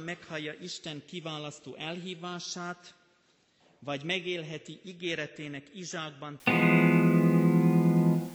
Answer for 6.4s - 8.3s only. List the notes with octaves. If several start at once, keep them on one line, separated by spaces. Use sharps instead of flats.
E3 F3 G#3 B3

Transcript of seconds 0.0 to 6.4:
meghallja Isten kiválasztó elhívását, vagy megélheti ígéretének Izsákban